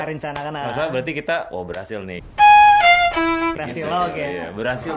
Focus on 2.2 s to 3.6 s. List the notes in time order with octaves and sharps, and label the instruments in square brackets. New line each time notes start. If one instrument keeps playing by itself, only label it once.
[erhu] G#5
F5
E4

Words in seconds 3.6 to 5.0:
Berhasil, gitu. oke. Iya, berhasil.